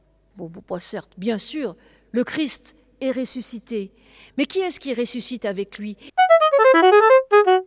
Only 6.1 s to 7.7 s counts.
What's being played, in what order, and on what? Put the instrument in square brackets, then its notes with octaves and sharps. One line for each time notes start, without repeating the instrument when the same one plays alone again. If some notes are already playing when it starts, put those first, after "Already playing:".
[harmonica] F#5
E5
D#5
C#5
A4
C5
E4
F#4
G#4
A4
C5
G#4
F#4